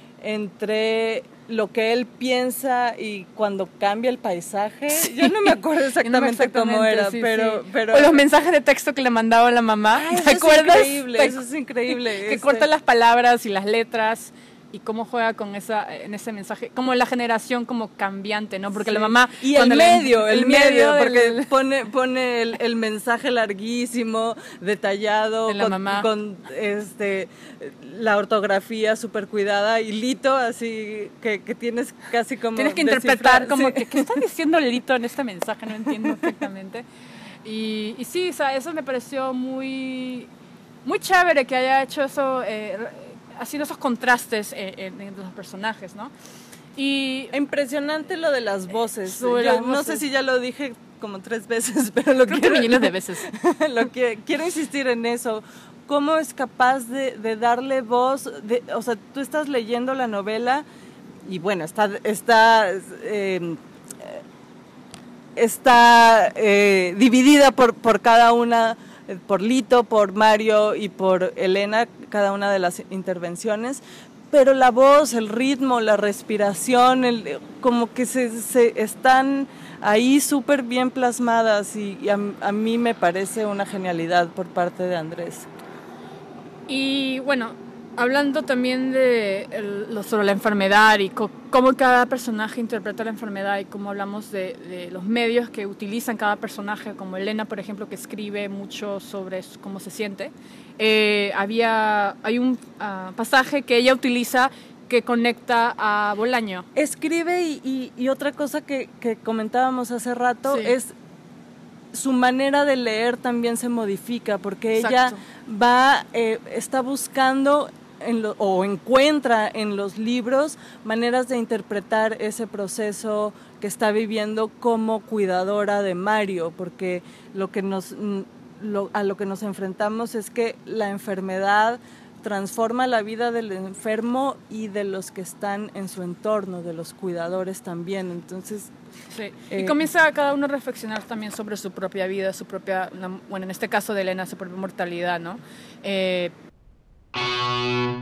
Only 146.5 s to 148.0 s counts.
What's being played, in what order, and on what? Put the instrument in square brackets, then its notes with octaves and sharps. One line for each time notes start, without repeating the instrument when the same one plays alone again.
[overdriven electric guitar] B2 F#4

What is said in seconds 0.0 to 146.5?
entre lo que él piensa y cuando cambia el paisaje. Yo no me acuerdo exactamente, cómo era, pero, pero... O los mensajes de texto que le mandaba la mamá. ¿Te acuerdas? Es increíble, eso es increíble. Que corta este las palabras y las letras y cómo juega con esa en ese mensaje como la generación como cambiante no porque la mamá y el medio el, medio, porque pone pone el, mensaje larguísimo detallado la con, mamá. con este la ortografía súper cuidada y Lito así que, que, tienes casi como tienes que interpretar como que qué está diciendo Lito en este mensaje no entiendo perfectamente. Y, y sí o sea, eso me pareció muy muy chévere que haya hecho eso eh, haciendo esos contrastes entre los personajes, ¿no? Y impresionante lo de las voces. No sé si ya lo dije como tres veces, pero lo quiero millones de veces. lo que quiero insistir en eso cómo es capaz de, darle voz, de, o sea, tú estás leyendo la novela y bueno, está, está, em, está eh, dividida por, por cada una, por Lito, por Mario y por Elena, cada una de las intervenciones, pero la voz, el ritmo, la respiración, el, como que se, se están ahí súper bien plasmadas y, a, mí me parece una genialidad por parte de Andrés. Y bueno, hablando también de sobre la enfermedad y cómo cada personaje interpreta la enfermedad y cómo hablamos de, los medios que utilizan cada personaje, como Elena, por ejemplo, que escribe mucho sobre cómo se siente, eh, había, hay un ah, pasaje que ella utiliza que conecta a Bolaño. Escribe y, otra cosa que, comentábamos hace rato es su manera de leer también se modifica porque ella va, eh, está buscando o encuentra en los libros maneras de interpretar ese proceso que está viviendo como cuidadora de Mario, porque lo que nos, a lo que nos enfrentamos es que la enfermedad transforma la vida del enfermo y de los que están en su entorno, de los cuidadores también. Entonces, sí. y eh, comienza cada uno a reflexionar también sobre su propia vida, su propia, bueno, en este caso de Elena, su propia mortalidad, ¿no? Eh,